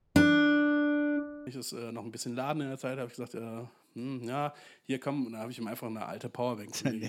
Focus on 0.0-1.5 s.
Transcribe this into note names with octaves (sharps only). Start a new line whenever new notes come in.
D4